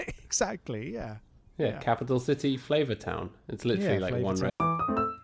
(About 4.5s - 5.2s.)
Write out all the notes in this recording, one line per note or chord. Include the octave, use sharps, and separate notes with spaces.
E3 D6
D#6
A3 C4
E6